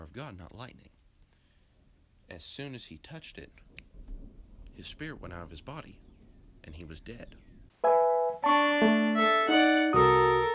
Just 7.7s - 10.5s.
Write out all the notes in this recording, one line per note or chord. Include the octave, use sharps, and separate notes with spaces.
B4 E5 G#5
D4 A5 C#6
A3
A4 E5
D#4 D5 F#5
C2 F#4 A4 A#4 D#6